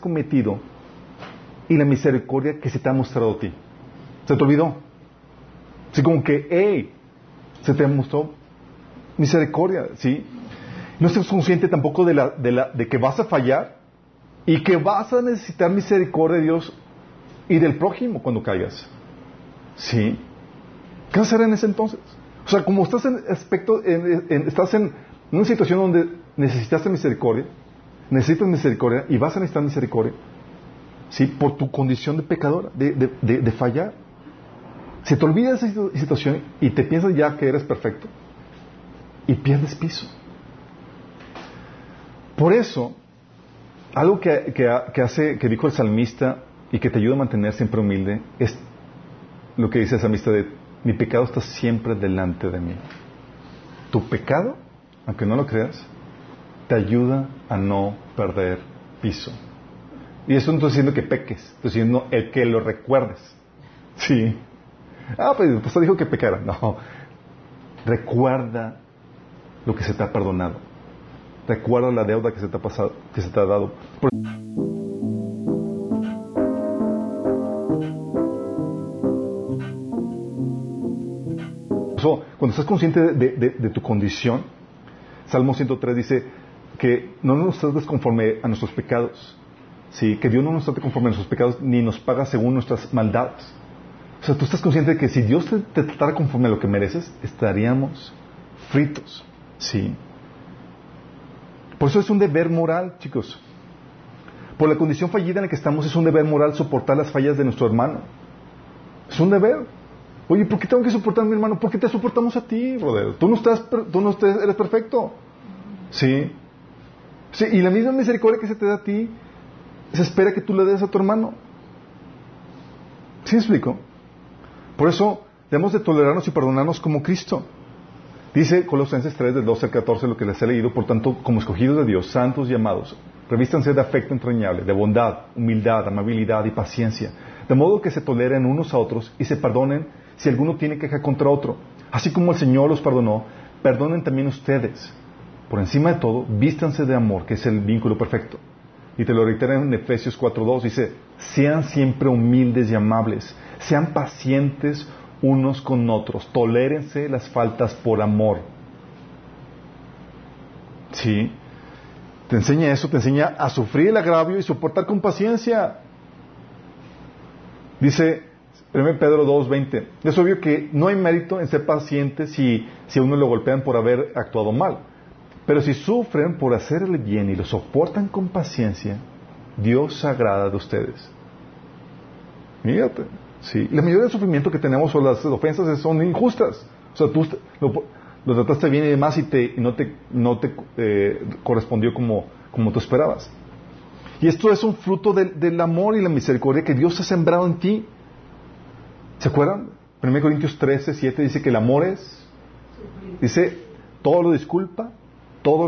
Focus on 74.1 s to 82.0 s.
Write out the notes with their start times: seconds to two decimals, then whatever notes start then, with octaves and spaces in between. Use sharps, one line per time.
74.12 A2
74.57 E3 G3
75.02 A2
75.47 E3 G3
75.91 A3
76.36 C4 D#4 G4
76.80 A3
77.25 C4 D#4 G4
77.69 D#3
78.14 G3 C4 E4
78.58 D#3
79.03 G3 C4 E4
79.48 C3
79.92 F3 A#3
80.37 C3
80.81 F3 A#3
81.26 E3
81.71 G3 B3 D#4 G#4